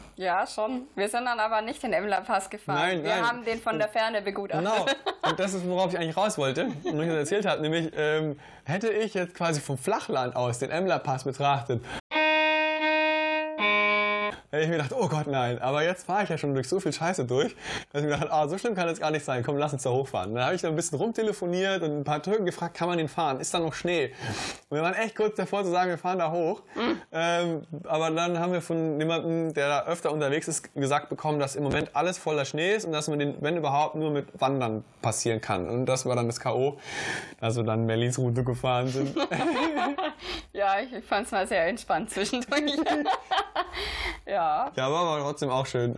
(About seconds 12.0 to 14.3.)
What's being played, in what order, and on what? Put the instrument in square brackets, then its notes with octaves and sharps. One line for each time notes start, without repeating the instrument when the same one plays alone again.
[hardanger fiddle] D#4
D#4
G#3